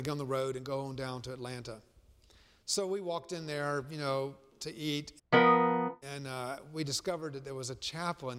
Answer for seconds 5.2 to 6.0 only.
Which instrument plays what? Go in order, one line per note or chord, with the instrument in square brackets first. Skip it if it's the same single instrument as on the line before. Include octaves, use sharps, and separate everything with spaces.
[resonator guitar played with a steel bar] F3 B3 A#4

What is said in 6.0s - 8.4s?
and uh, we discovered that there was a chaplain